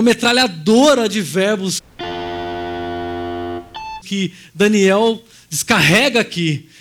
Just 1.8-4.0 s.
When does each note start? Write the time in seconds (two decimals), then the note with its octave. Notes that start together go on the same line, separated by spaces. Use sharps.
2.00 F4 A4
3.76 A5